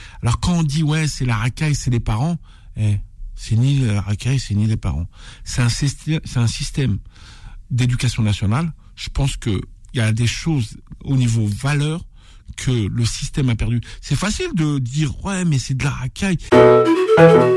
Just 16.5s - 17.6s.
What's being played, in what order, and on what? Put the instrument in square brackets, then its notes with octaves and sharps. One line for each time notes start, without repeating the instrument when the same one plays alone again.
[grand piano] B2 [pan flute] A4
[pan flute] E4
F#4
A4
[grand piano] E3 [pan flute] B4
[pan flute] A4
[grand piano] B2
[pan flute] F#4